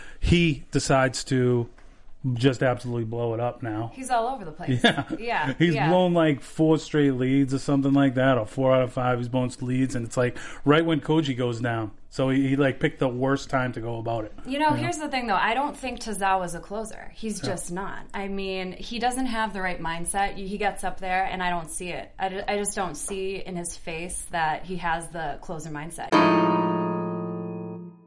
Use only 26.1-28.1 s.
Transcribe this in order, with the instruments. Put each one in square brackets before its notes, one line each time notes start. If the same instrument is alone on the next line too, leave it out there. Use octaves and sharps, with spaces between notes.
[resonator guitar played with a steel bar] A2 D#4 [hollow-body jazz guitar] F3 G#3 E4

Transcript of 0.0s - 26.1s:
he decides to just absolutely blow it up now. He's all over the place. Yeah. Yeah. He's yeah. blown like four straight leads or something like that, or four out of five. He's blown leads, and it's like right when Koji goes down. So he, he like picked the worst time to go about it. You know, here's the thing though. I don't think Tazawa's a closer. He's just not. I mean, he doesn't have the right mindset. He gets up there, and I don't see it. I, I just don't see in his face that he has the closer mindset.